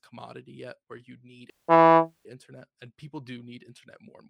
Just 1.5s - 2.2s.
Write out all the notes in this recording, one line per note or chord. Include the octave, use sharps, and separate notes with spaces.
E3